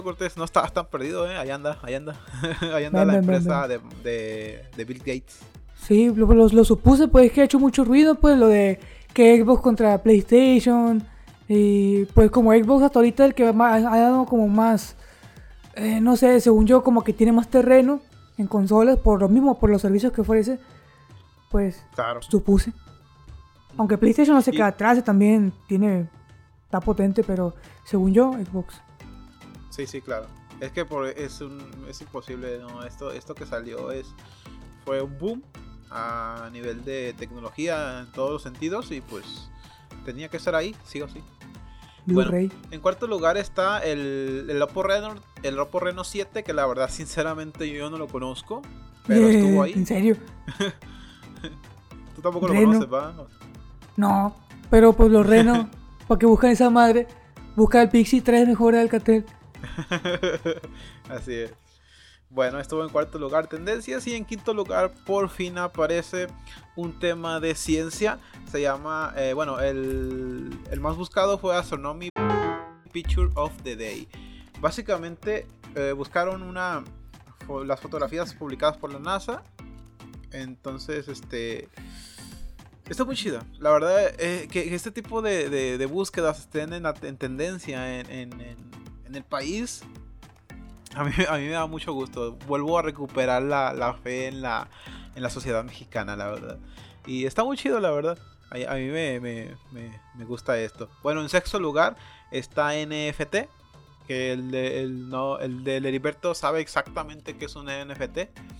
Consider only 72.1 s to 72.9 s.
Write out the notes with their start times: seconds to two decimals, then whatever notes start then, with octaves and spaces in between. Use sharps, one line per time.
72.16 G#2 A4
72.30 G#4
72.42 E3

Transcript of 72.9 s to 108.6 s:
Picture of the Day. Básicamente eh, buscaron una, las fotografías publicadas por la NASA. Entonces, este... Está muy chido. La verdad, eh, que, este tipo de, de, búsquedas estén en, en tendencia en, en, en el país a mí, a mí, me da mucho gusto. Vuelvo a recuperar la, la fe en la, en la sociedad mexicana, la verdad. Y está muy chido, la verdad. A, mí me, me, me, gusta esto. Bueno, en sexto lugar está NFT. Que el de, el, no, el de Heriberto sabe exactamente qué es un NFT.